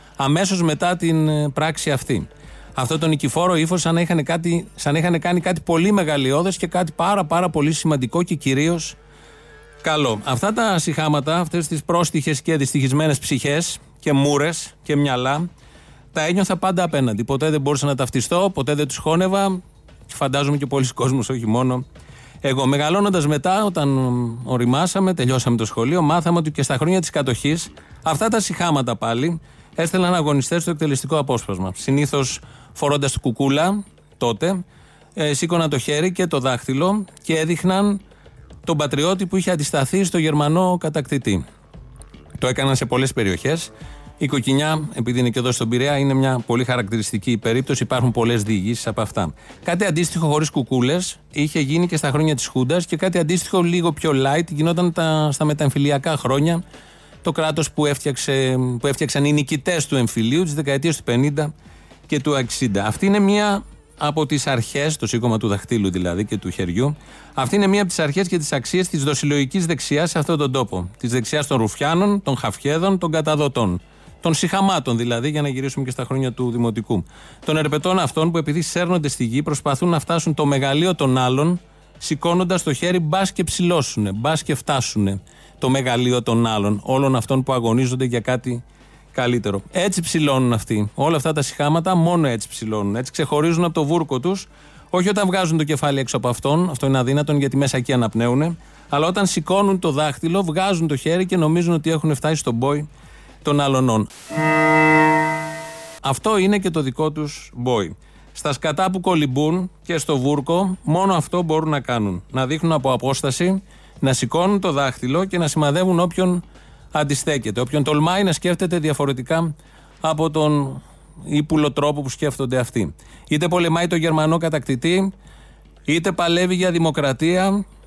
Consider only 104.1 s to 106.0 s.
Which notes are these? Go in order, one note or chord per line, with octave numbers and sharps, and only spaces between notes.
D#3 E5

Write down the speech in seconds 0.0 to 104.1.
αμέσως μετά την ε, πράξη αυτή. Αυτό το νικηφόρο ύφος σαν, σαν να είχαν κάνει κάτι πολύ μεγαλειώδες και κάτι πάρα πάρα πολύ σημαντικό και κυρίως καλό. Αυτά τα συχάματα, αυτές τις πρόστιχες και δυστυχισμένες ψυχές και μούρες και μυαλά, τα ένιωθα πάντα απέναντι. Ποτέ δεν μπορούσα να ταυτιστώ, ποτέ δεν τους χώνευα. Φαντάζομαι και πολλοί κόσμοι, όχι μόνο εγώ. Μεγαλώνοντας μετά, όταν οριμάσαμε, τελειώσαμε το σχολείο, μάθαμε ότι και στα χρόνια της κατοχής αυτά τα συχάματα πάλι έστελναν αγωνιστές στο εκτελεστικό απόσπασμα. Συνήθως φορώντας κουκούλα τότε, ε, σήκωναν το χέρι και το δάχτυλο και έδειχναν τον πατριώτη που είχε αντισταθεί στο Γερμανό κατακτητή. Το έκαναν σε πολλές περιοχές. Η κοκκινιά, επειδή είναι και εδώ στον Πειραιά, είναι μια πολύ χαρακτηριστική περίπτωση. Υπάρχουν πολλές διηγήσεις από αυτά. Κάτι αντίστοιχο χωρίς κουκούλες είχε γίνει και στα χρόνια της Χούντας και κάτι αντίστοιχο λίγο πιο light γινόταν τα, στα μεταμφιλιακά χρόνια. Το κράτος που, που έφτιαξαν οι νικητές του εμφυλίου της δεκαετίας του 50 και του 60. Αυτή είναι μια από τις αρχές, το σήκωμα του δαχτύλου δηλαδή και του χεριού, αυτή είναι μία από τις αρχές και τις αξίες της δοσιλογική δεξιάς σε αυτόν τον τόπο. Της δεξιάς των Ρουφιάνων, των Χαφιέδων, των Καταδοτών. Των Συχαμάτων δηλαδή, για να γυρίσουμε και στα χρόνια του Δημοτικού. Των ερπετών αυτών που επειδή σέρνονται στη γη προσπαθούν να φτάσουν το μεγαλείο των άλλων, σηκώνοντας το χέρι μπας και ψηλώσουν, μπας και φτάσουν το μεγαλείο των άλλων, όλων αυτών που αγωνίζονται για κάτι καλύτερο. Έτσι ψηλώνουν αυτοί. Όλα αυτά τα συχάματα μόνο έτσι ψηλώνουν. Έτσι ξεχωρίζουν από το βούρκο τους. Όχι όταν βγάζουν το κεφάλι έξω από αυτόν, αυτό είναι αδύνατον γιατί μέσα εκεί αναπνέουν. Αλλά όταν σηκώνουν το δάχτυλο, βγάζουν το χέρι και νομίζουν ότι έχουν φτάσει στον μπόι των αλωνών.